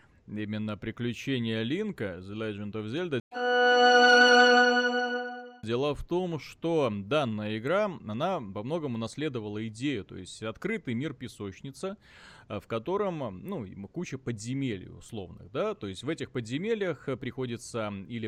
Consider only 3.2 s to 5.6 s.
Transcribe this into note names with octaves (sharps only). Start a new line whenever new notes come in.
B3 F#6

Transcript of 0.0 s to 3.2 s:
именно приключения Линка, The Legend of Zelda.